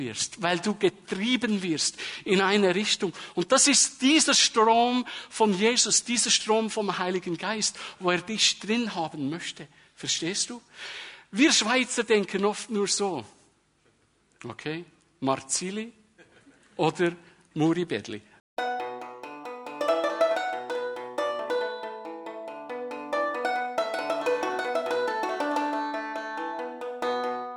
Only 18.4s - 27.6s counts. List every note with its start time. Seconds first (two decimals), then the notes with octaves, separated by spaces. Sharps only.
18.58 B3 F#5
18.80 B2
19.01 B2
19.23 D3
19.45 B3
19.66 D3
19.81 D5
19.88 E3 E5
20.04 D5
20.10 A3
20.21 E5
20.31 A3
20.36 F#5
20.53 B2
20.70 B4
20.75 B2
20.96 B2
21.18 B2 D5
21.39 A3
21.50 B4
21.61 A3
21.83 A3
22.05 E3
22.26 A3
22.48 D3
22.69 B3
22.91 D3
23.13 E3 D5
23.34 B3
23.45 F#5
23.56 B3
23.78 A3 E5
23.94 D3 F#5
24.10 E5
24.21 A3 B4
24.43 B2 F#4
24.59 F#5
24.65 B3
24.75 E5
24.86 B2 B4
25.07 A3 A4
25.23 F#4
25.29 A3
25.40 D4
25.51 A3
25.56 D4
25.73 A3
25.94 A3
26.16 A3
26.37 E3
26.59 B3
26.81 B3
27.02 B2 B3
27.24 B2